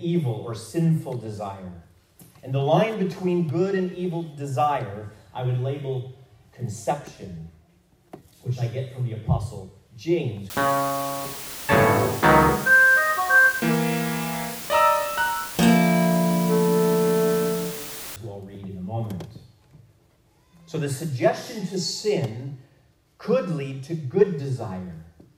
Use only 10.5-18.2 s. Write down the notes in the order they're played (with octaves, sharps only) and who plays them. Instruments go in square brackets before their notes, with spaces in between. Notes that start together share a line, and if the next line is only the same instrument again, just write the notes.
[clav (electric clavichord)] C#3
G1 A2 C#3 C#5 A5
C#2 D#3 F#3 B3
[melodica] C5
D#5
F#4
C5
[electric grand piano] E3 A#3
D5 D#5 A#5 E6
A#5 F#6
[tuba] D3 [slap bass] F3 [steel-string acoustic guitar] A#3 E4
[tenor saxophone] A3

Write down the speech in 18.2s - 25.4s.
who I'll read in a moment. So the suggestion to sin could lead to good desire,